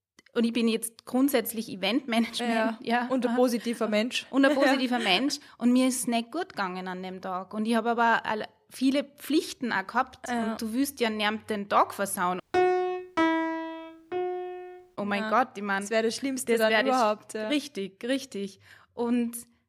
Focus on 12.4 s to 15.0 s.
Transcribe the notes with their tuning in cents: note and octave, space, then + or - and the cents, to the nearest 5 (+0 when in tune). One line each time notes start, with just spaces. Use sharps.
F#4 -25
E4 -30
F#4 -40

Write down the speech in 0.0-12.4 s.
und ich bin jetzt grundsätzlich Eventmanagement. Ja, ja. Und ein positiver Mensch. Und ein positiver ja. Mensch. Und mir ist es nicht gut gegangen an dem Tag. Und ich habe aber viele Pflichten auch gehabt Ja. und du willst ja niemand den Tag versauen.